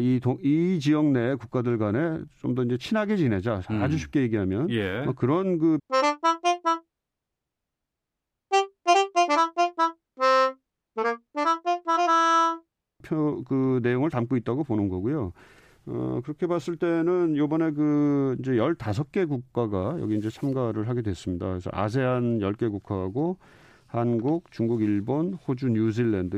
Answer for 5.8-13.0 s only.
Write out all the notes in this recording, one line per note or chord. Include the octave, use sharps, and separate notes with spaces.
C4
D4
E4
F4
E4
G4
F4
G4
F4
D4
E4
F4
E4
C4
A3
A#3
D4
E4
F4
E4
F4
E4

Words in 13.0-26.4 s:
표, 그 내용을 담고 있다고 보는 거고요. 어, 그렇게 봤을 때는 요번에 그 이제 15개 국가가 여기 이제 참가를 하게 됐습니다. 그래서 아세안 10개 국가하고 한국, 중국, 일본, 호주, 뉴질랜드